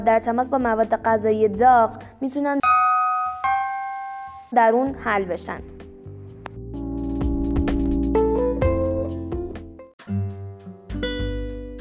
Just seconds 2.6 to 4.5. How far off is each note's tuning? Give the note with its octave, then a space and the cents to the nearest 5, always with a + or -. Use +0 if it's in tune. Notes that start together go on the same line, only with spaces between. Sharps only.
F#5 +0 D#6 +15
G5 +0 C6 +40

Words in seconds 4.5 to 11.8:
در اون حل بشن.